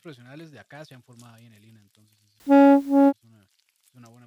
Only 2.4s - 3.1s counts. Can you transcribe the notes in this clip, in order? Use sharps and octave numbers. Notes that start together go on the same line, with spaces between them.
C#4
C#4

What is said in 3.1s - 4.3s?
es una, es una buena